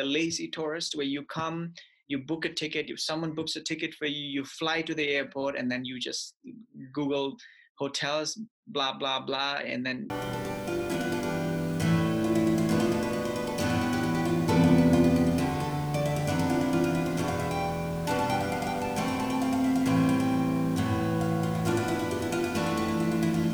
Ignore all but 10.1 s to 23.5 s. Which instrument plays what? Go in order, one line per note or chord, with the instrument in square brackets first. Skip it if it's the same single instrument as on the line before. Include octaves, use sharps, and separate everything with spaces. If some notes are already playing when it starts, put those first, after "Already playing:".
Already playing: [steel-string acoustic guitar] B2 G3 D4
C5
A4
G4
F4
G2 E3 B3 D4 E4
F4
A4
G4
A2 E3 A3 D4
F4
E4
E4
F4
B2 B3 D4 F4
F4
A4
B4
B4
C5
B4
A4
A2 E3 B3 D4 G4
F4
G4
G4
G4
G4
F4
E2 C3 G3 B3 D4 A4
F4
G4
F4
G4
G4
F4
D2 D3 A3 G4
A4
D5
E5
G4
C3 E3 B3 D4 A4
A4
F4
E4
F4
F4
E4
C5
E2 B2 A3 D4 D5
F5
E5
G5
B2 G3 B3 D4 A5
A5
G5
F5
F5
F5
G5
A5
B2 A3 C4 G5
G5
A5
G5
F5
F5
E5
F5
A2 E3 G3 C4 G5
G5
G5
A2 E3 B3
F5
F4
E4
B2 B3 D4 F4
E4
E4
E4
G4
E4
F4
E4
F2 E3 A3 D4 E4
F4
G4
E4
F4
F4
E4
F4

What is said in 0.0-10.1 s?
lazy tourist where you come you book a ticket if someone books a ticket for you you fly to the airport and then you just google hotels blah blah blah and then